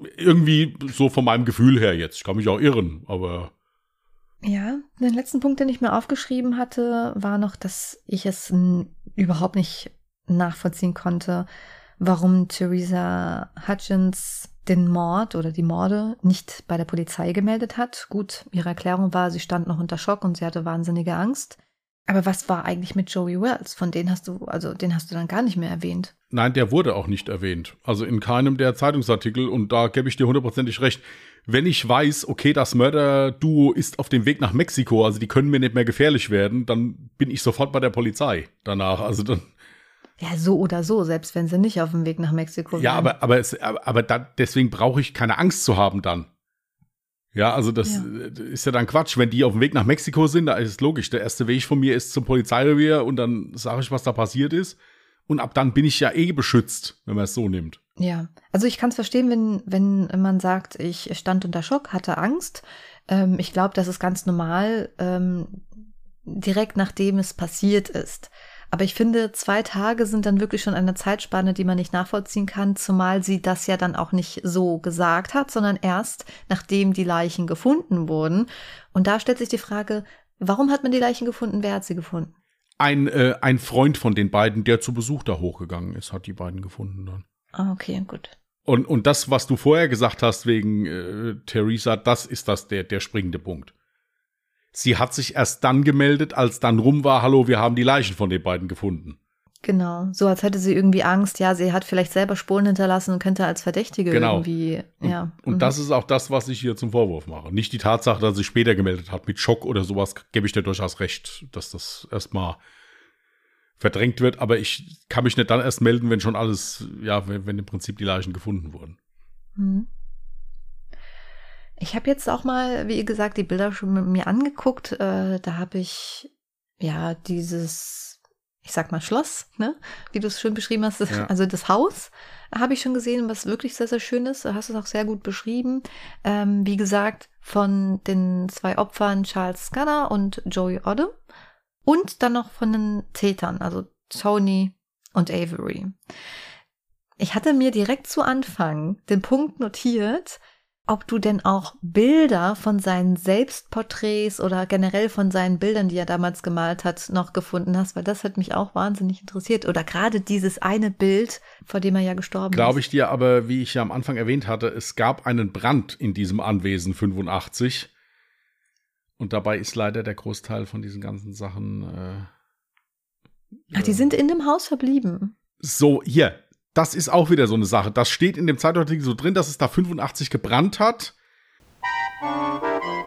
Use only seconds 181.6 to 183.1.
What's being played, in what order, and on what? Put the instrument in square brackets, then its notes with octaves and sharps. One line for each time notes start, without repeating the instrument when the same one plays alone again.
[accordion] G5 A#5 B5
C#3 D4 C#6
D4 E4 G4 A#4
F2 B5 C6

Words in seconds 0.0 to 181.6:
Irgendwie so von meinem Gefühl her jetzt. Ich kann mich auch irren, aber. Ja, den letzten Punkt, den ich mir aufgeschrieben hatte, war noch, dass ich es überhaupt nicht nachvollziehen konnte, warum Theresa Hutchins den Mord oder die Morde nicht bei der Polizei gemeldet hat. Gut, ihre Erklärung war, sie stand noch unter Schock und sie hatte wahnsinnige Angst. Aber was war eigentlich mit Joey Wells? Von denen hast du, also den hast du dann gar nicht mehr erwähnt. Nein, der wurde auch nicht erwähnt. Also in keinem der Zeitungsartikel und da gebe ich dir hundertprozentig recht. Wenn ich weiß, okay, das Mörderduo ist auf dem Weg nach Mexiko, also die können mir nicht mehr gefährlich werden, dann bin ich sofort bei der Polizei danach. Also dann, ja, so oder so, selbst wenn sie nicht auf dem Weg nach Mexiko sind. Ja, aber, aber, es, aber, aber da, deswegen brauche ich keine Angst zu haben dann. Ja, also das ja. ist ja dann Quatsch. Wenn die auf dem Weg nach Mexiko sind, da ist es logisch. Der erste Weg von mir ist zum Polizeirevier und dann sage ich, was da passiert ist. Und ab dann bin ich ja eh beschützt, wenn man es so nimmt. Ja, also ich kann es verstehen, wenn, wenn man sagt, ich stand unter Schock, hatte Angst. Ähm, ich glaube, das ist ganz normal, ähm, direkt nachdem es passiert ist. Aber ich finde, zwei Tage sind dann wirklich schon eine Zeitspanne, die man nicht nachvollziehen kann, zumal sie das ja dann auch nicht so gesagt hat, sondern erst nachdem die Leichen gefunden wurden. Und da stellt sich die Frage, warum hat man die Leichen gefunden? Wer hat sie gefunden? Ein, äh, ein Freund von den beiden, der zu Besuch da hochgegangen ist, hat die beiden gefunden dann. Ah, okay, gut. Und, und das, was du vorher gesagt hast wegen äh, Theresa, das ist das der, der springende Punkt. Sie hat sich erst dann gemeldet, als dann rum war, hallo, wir haben die Leichen von den beiden gefunden. Genau, so als hätte sie irgendwie Angst, ja, sie hat vielleicht selber Spuren hinterlassen und könnte als Verdächtige genau. irgendwie, ja. Und, und mhm. das ist auch das, was ich hier zum Vorwurf mache. Nicht die Tatsache, dass sie später gemeldet hat mit Schock oder sowas, gebe ich dir durchaus recht, dass das erstmal verdrängt wird, aber ich kann mich nicht dann erst melden, wenn schon alles, ja, wenn, wenn im Prinzip die Leichen gefunden wurden. Mhm. Ich habe jetzt auch mal, wie gesagt, die Bilder schon mit mir angeguckt. Äh, da habe ich ja dieses, ich sag mal Schloss, ne, wie du es schön beschrieben hast, ja. also das Haus habe ich schon gesehen, was wirklich sehr, sehr schön ist. Du hast es auch sehr gut beschrieben. Ähm, wie gesagt, von den zwei Opfern Charles Scudder und Joey Odde und dann noch von den Tätern, also Tony und Avery. Ich hatte mir direkt zu Anfang den Punkt notiert, ob du denn auch Bilder von seinen Selbstporträts oder generell von seinen Bildern, die er damals gemalt hat, noch gefunden hast, weil das hat mich auch wahnsinnig interessiert. Oder gerade dieses eine Bild, vor dem er ja gestorben Glaube ist. Glaube ich dir, aber wie ich ja am Anfang erwähnt hatte, es gab einen Brand in diesem Anwesen 85. Und dabei ist leider der Großteil von diesen ganzen Sachen. Äh, Ach, die sind in dem Haus verblieben. So, hier, das ist auch wieder so eine Sache. Das steht in dem Zeitartikel so drin, dass es da 85 gebrannt hat